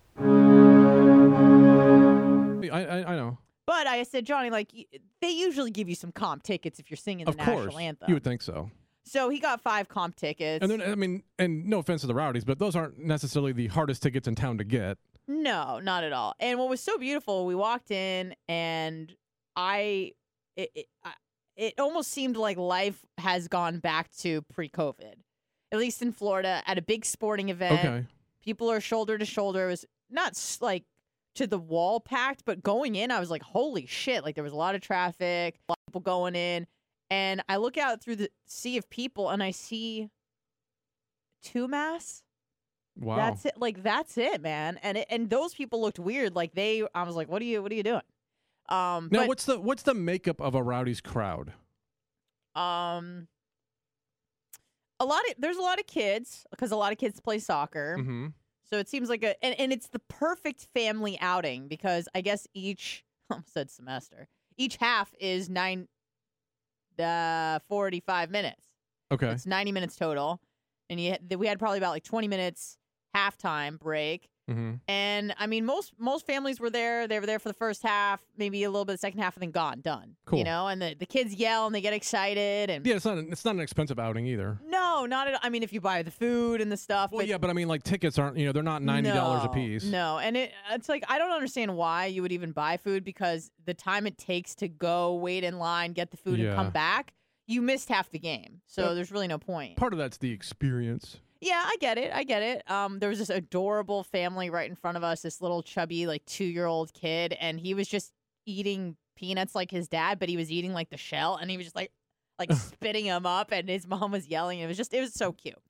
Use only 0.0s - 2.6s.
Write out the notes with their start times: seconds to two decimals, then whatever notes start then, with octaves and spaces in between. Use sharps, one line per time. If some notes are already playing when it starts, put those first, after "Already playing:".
0.19 C#3 G#3 C#4
1.29 C#3 G#3 C#4